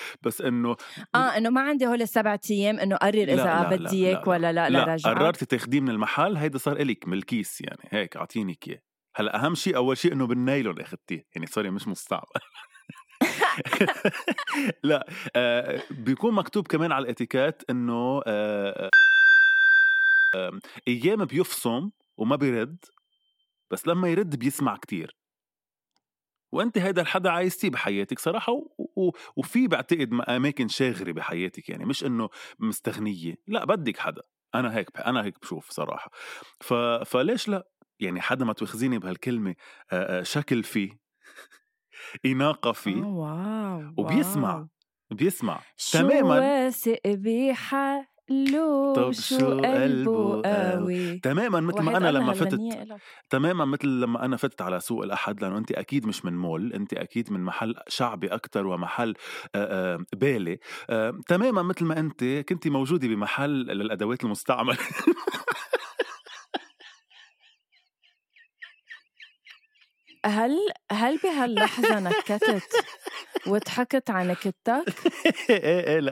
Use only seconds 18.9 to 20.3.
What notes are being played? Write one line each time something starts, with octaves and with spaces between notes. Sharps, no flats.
G6